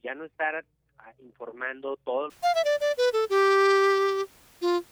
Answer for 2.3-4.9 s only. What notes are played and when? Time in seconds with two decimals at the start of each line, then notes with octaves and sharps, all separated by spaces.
2.43 F5
2.55 E5
2.65 D5
2.81 D5
2.98 B4
3.13 A4
3.30 G4
4.62 F4